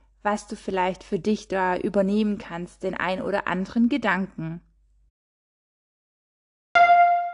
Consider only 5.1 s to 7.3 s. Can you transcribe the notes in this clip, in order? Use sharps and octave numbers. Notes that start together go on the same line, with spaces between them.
F5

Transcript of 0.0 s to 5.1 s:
was du vielleicht für dich da übernehmen kannst, den ein oder anderen Gedanken.